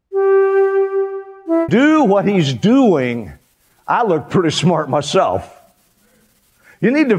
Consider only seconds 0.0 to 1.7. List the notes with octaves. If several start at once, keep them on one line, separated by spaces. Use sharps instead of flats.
G4
E4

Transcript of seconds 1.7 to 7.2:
do what He's doing, I look pretty smart myself. You need to